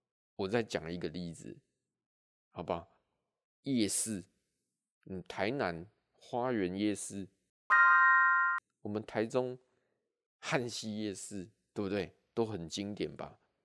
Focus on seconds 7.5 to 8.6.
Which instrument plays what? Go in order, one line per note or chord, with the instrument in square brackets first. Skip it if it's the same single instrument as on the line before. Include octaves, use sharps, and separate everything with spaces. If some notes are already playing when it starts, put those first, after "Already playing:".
[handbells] C6 D#6 F6 G6 A#6